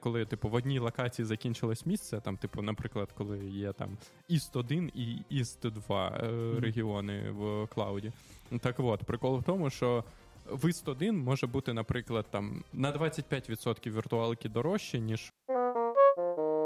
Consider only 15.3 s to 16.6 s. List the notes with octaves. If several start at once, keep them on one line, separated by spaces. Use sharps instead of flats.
C4
B3
A#3
C#5
F3
D#3